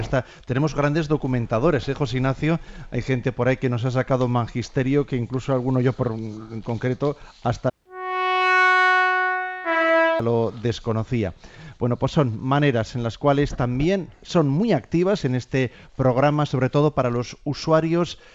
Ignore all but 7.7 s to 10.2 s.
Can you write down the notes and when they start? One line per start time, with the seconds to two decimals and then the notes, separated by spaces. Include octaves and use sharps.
7.88 F#4
9.66 E4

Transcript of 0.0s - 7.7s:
está. Tenemos grandes documentadores, ¿eh, José Ignacio? Hay gente por ahí que nos ha sacado magisterio que incluso alguno yo por en concreto hasta